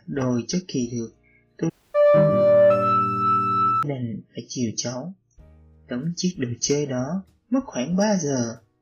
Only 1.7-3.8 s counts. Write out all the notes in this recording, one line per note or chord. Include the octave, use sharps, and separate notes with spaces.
D5
D#3 G3
G2 A#2
E6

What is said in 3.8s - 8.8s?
đành phải chiều cháu. Đóng chiếc đồ chơi đó, mất khoảng 3 giờ.